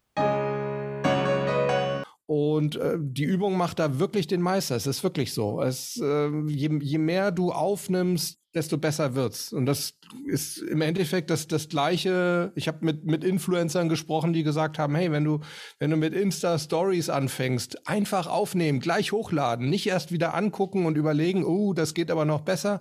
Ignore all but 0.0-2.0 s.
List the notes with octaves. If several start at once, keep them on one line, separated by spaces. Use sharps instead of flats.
C#2 C#3 G#3 D#5 G#5
C#2 C#3 F#3 C#5 F#5
C#5
B4 D#5
C#5 F#5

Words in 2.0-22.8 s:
und äh, die Übung macht da wirklich den Meister. Es ist wirklich so. Es, äh, je, je mehr du aufnimmst, desto besser wird's. Und das ist im Endeffekt das, das gleiche. Ich habe mit, mit Influencern gesprochen, die gesagt haben, hey, wenn du, wenn du mit Insta-Stories anfängst, einfach aufnehmen, gleich hochladen, nicht erst wieder angucken und überlegen, oh, das geht aber noch besser.